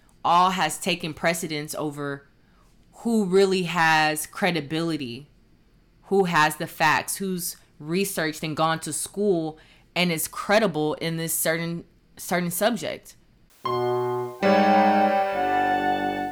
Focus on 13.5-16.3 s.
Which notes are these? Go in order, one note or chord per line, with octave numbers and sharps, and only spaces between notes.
B2 C6
G#2 G3 B4 C#5 G5
G1 F#5 A5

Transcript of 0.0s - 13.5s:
all has taken precedence over who really has credibility, who has the facts, who's researched and gone to school and is credible in this certain certain subject.